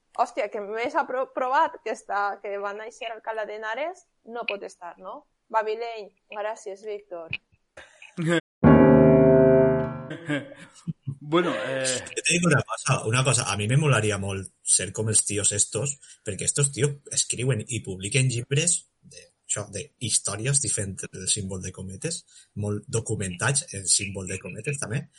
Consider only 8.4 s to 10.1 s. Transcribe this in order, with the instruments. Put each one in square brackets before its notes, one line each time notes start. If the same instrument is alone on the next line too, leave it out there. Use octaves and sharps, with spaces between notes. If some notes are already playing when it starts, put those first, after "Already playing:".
[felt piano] D#2 C#4 [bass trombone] C3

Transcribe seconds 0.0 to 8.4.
Hòstia, que més ha provat que, està, que va néixer alcalde d'Henares, no pot estar, no? Babileny, gràcies, Víctor.